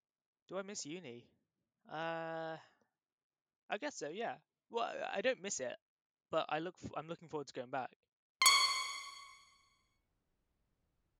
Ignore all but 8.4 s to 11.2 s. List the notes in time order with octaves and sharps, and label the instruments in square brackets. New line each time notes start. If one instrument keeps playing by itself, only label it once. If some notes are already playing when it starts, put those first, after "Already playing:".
[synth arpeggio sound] C6 C#6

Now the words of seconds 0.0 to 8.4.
Do I miss uni? Uh, I guess so. Yeah. Well, I don't miss it, but I look. f- I'm looking forward to going back.